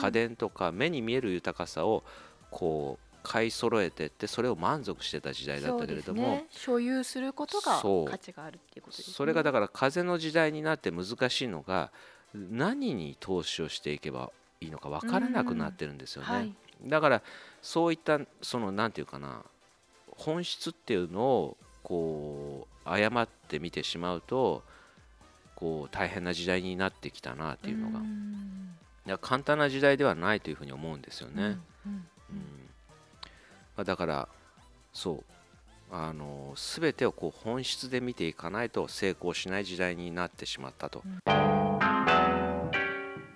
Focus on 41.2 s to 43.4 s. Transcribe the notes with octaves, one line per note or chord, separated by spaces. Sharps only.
D2 G2 G#3 G5
F3 G#3 C4
E2 F#3 G#3 C4 B4 A5
C#4 G4 D5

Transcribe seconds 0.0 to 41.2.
家電とか目に見える豊かさをこう買い揃えてってそれを満足してた時代だったけれども、ね、所有することが価値があるっていうことです、ね、それがだから風の時代になって難しいのが何に投資をしていけばいいのか分からなくなってるんですよね、はい。だからそういったそのなんていうかな本質っていうのをこう誤って見てしまうとこう大変な時代になってきたなっていうのが。簡単な時代ではないというふうに思うんですよね、うんうん。うんまあだからそうあの全てをこう本質で見ていかないと成功しない時代になってしまったと